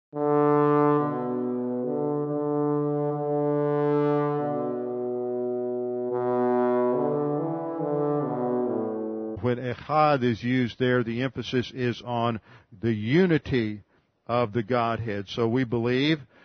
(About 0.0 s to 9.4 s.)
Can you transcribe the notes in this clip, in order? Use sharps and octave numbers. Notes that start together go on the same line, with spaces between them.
D3
B2
D3
D3
D3
B2
B2
D3
E3
D3
B2
A2